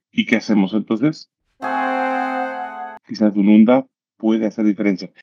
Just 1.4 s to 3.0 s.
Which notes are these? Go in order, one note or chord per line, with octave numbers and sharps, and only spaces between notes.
A3 C4 G#4 C5 F#5